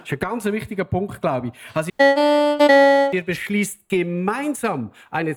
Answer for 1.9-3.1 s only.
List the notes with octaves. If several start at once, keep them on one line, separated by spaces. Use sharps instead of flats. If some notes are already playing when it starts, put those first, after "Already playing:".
C#4
D4
D4
C#4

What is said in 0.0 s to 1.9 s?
ist ein ganz wichtiger Punkt, glaube ich. Also